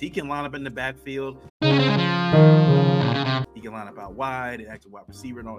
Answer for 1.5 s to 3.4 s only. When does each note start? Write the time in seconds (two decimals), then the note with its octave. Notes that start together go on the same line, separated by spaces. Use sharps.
1.62 C#3 D#4
1.71 C#4
1.79 C4
1.88 G#3
1.97 F3
2.32 D#3
2.67 C#3
3.01 A#2
3.13 C#3
3.25 C3